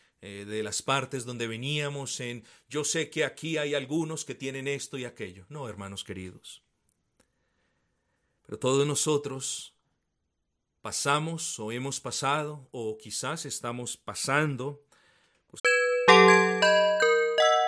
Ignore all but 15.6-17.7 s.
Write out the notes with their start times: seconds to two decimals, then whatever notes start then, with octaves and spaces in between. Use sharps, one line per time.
15.65 B4 G#6 E7
16.08 F#3 G4 A4 F#5 C6 D7
16.28 G#6 D7
16.62 D#5 B5 G6
17.00 A#4 G6
17.38 D#5 F#5 E6